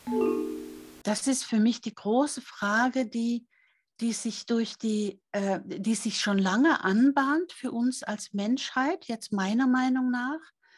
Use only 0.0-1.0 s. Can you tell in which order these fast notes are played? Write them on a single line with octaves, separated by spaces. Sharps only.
B3 A4 G4 F4 D#4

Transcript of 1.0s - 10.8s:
das ist für mich die große Frage, die, die sich durch die, äh, die sich schon lange anbahnt für uns als Menschheit, jetzt meiner Meinung nach,